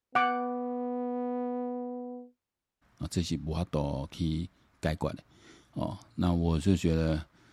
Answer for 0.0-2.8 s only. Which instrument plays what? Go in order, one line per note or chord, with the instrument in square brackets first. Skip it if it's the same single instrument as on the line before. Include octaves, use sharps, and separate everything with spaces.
[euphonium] B3 [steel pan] F#5 D6